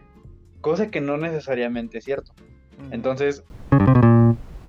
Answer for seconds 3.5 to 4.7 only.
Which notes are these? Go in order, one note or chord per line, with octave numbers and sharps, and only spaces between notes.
C#3
G2
C3
B2
A#2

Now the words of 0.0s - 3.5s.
Cosa que no necesariamente es cierto. Entonces,